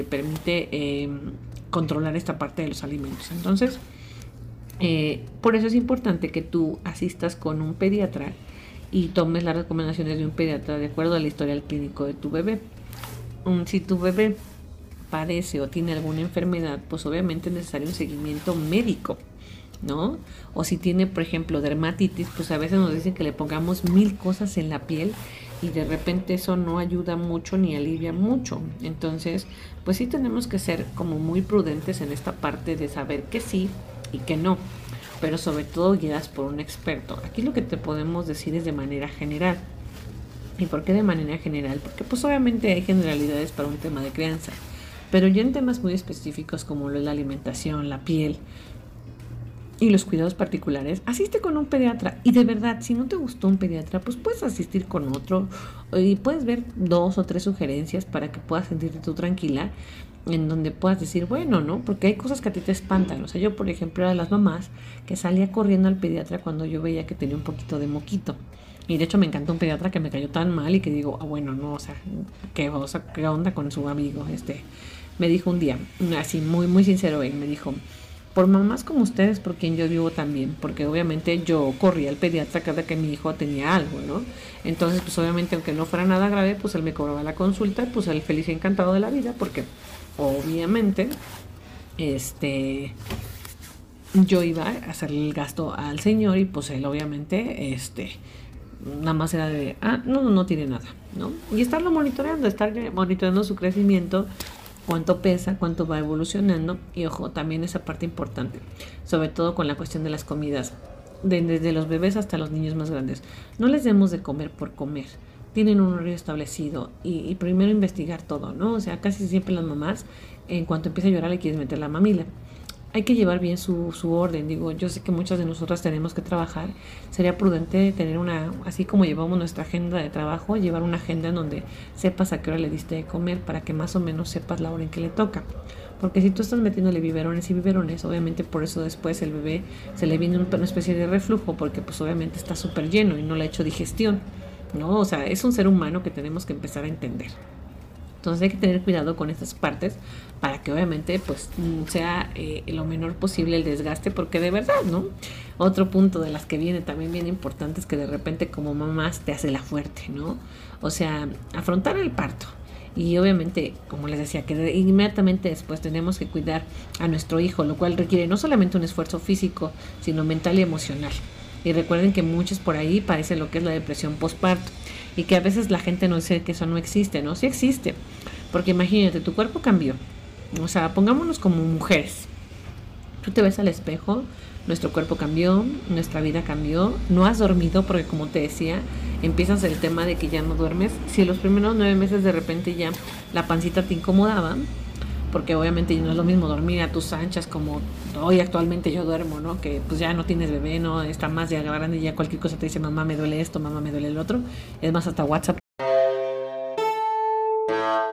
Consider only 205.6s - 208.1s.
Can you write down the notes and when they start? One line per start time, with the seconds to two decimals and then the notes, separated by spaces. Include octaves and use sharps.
205.79 C3
206.78 A4
207.68 A2